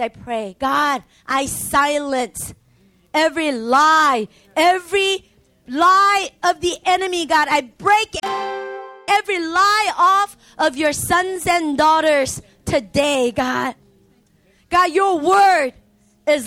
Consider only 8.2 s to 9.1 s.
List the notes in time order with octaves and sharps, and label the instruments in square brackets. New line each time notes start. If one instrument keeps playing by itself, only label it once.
[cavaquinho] G4 A4 C5 G5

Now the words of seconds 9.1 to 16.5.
every lie off of your sons and daughters today, God. God, your word is